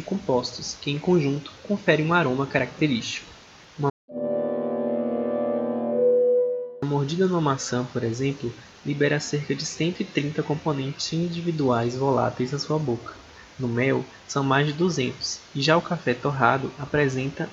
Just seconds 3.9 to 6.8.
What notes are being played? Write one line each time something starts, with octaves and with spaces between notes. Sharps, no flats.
D#2 A#2 B3 D5
B4